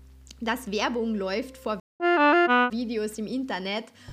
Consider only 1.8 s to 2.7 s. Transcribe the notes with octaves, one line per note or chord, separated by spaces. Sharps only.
F4
D4
F4
B3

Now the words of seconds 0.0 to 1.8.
dass Werbung läuft vor